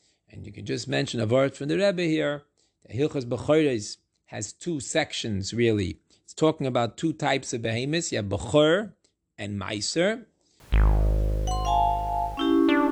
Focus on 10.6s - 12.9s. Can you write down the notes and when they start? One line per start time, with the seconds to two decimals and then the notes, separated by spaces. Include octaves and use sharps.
10.72 G#1
11.47 F#5 C6
11.65 F5 G#5 A5
12.37 C#4 E4 G4
12.69 D4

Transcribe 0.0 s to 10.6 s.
and you can just mention a word from the Rebbe here. Hilchas B'choyres has two sections, really. It's talking about two types of behemoths. You have B'chor and Meiser.